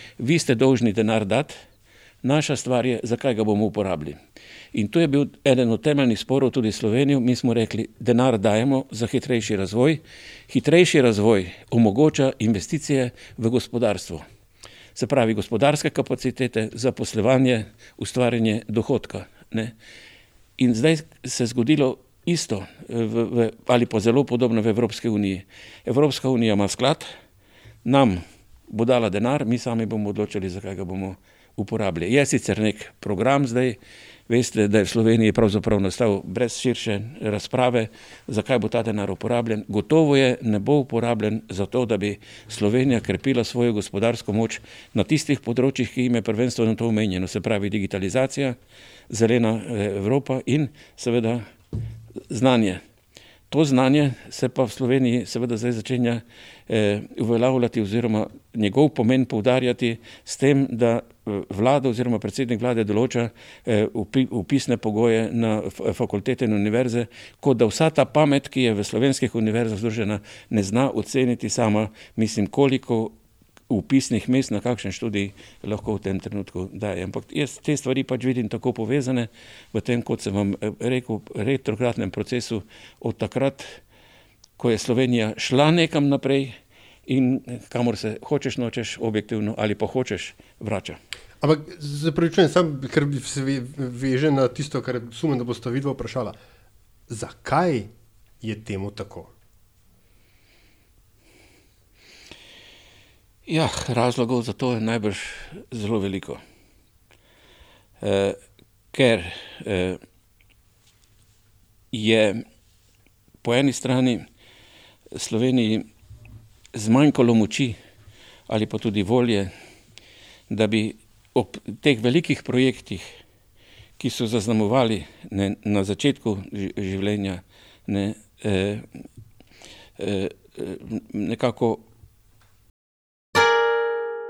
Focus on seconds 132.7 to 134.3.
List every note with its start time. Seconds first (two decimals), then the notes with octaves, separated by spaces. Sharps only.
133.35 G#4 A#4 D5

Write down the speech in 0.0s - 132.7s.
vi ste dolžni denar dati, naša stvar je, zakaj ga bomo uporabili. In to je bil eden od temeljnih sporov tudi Slovenijo. Mi smo rekli, denar dajemo za hitrejši razvoj. Hitrejši razvoj omogoča investicije v gospodarstvo. Se pravi, gospodarske kapacitete, zaposlovanje, ustvarjanje dohodka. Ne? In zdaj se je zgodilo isto v, v, ali pa zelo podobno v Evropski uniji. Evropska unija ima sklad, nam bo dala denar, mi sami bomo odločili, zakaj ga bomo uporabljali. Je sicer nek program zdaj, Veste, da je v Sloveniji pravzaprav nastal brez širše razprave, zakaj bo ta denar uporabljen. Gotovo je, ne bo uporabljen za to, da bi Slovenija krepila svojo gospodarsko moč na tistih področjih, ki jim je prvenstveno to omenjeno, se pravi digitalizacija, zelena eh, Evropa in seveda znanje. To znanje se pa v Sloveniji seveda zdaj začenja eh, uveljavljati oziroma njegov pomen poudarjati s tem, da eh, vlada oziroma predsednik vlade določa eh, upisne pogoje na fakultete in univerze, kot da vsa ta pamet, ki je v slovenskih univerzah združena, ne zna oceniti sama, mislim, koliko upisnih mest na kakšen študij lahko v tem trenutku daje. Ampak jaz te stvari pač vidim tako povezane v tem, kot sem vam eh, rekel, retrogradnem procesu od takrat, ko je Slovenija šla nekam naprej in kamor se hočeš, nočeš, objektivno ali pa hočeš, vrača. Ampak zapravičujem, sam, ker se veže na tisto, kar sumem, da boste vidva vprašala. Zakaj je temu tako? Ja, razlogov za to je najbrž zelo veliko. E, ker e, je po eni strani Sloveniji zmanjkalo moči ali pa tudi volje, da bi ob teh velikih projektih, ki so zaznamovali ne, na začetku življenja, ne, e, e, nekako